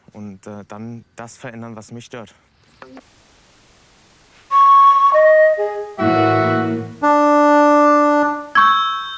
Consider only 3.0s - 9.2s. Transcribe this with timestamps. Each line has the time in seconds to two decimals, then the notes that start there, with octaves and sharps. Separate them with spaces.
4.52 C#6
5.13 D#5
5.58 G#4
5.99 A2 E3 A#3 E4 F#4 E5
7.03 D4
8.55 C#6 E6 G6 G#6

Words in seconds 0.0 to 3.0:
Und äh, dann das verändern, was mich stört.